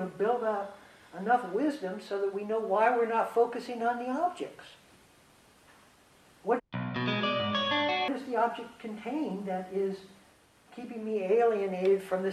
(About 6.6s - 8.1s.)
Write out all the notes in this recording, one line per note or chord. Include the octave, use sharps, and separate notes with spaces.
B1
B2
G#3
D5
G#2
C#5
D4
F#4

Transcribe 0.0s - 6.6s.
have built up enough wisdom so that we know why we're not focusing on the objects. What